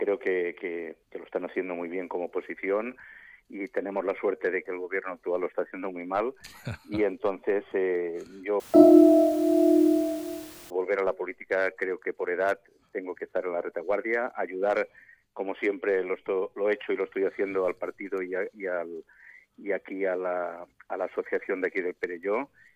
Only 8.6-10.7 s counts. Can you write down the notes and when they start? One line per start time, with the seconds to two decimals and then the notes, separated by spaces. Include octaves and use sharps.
8.74 D#4 F4 E5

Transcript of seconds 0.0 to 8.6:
creo que, que, lo están haciendo muy bien como oposición y tenemos la suerte de que el gobierno actual lo está haciendo muy mal y entonces eh, yo